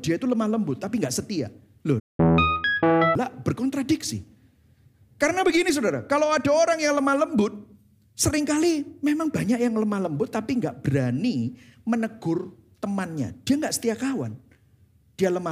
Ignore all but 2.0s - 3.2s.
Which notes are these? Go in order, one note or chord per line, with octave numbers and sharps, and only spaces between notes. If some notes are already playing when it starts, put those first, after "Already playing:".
E2
D#6
G#6
E3
E5